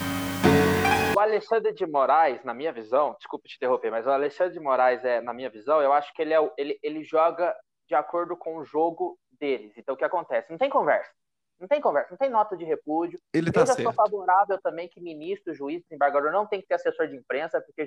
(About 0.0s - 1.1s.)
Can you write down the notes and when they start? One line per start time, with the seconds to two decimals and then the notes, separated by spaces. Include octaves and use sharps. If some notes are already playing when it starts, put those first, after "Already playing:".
Already playing: G#1 F#2 D#3
0.43 F#1 F#2 D3 F#3 A3
0.85 G5
0.91 G#5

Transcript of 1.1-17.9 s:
O Alexandre de Moraes, na minha visão, desculpa te interromper, mas o Alexandre de Moraes, é, na minha visão, eu acho que ele, é, ele, ele joga de acordo com o jogo deles. Então, o que acontece? Não tem conversa. Não tem conversa, não tem nota de repúdio. Ele tá eu já certo. sou favorável também que ministro, juiz, desembargador não tem que ter assessor de imprensa, porque